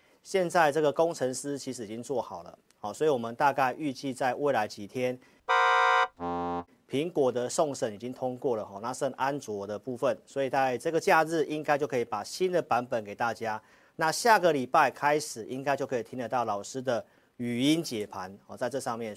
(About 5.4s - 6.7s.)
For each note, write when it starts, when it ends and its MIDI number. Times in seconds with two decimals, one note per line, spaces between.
5.49 6.03 70
5.49 6.03 72
5.49 6.03 78
5.49 6.03 83
5.49 6.03 86
5.49 6.03 87
6.19 6.60 41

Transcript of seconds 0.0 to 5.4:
现在这个工程师其实已经做好了，好，所以我们大概预计在未来几天，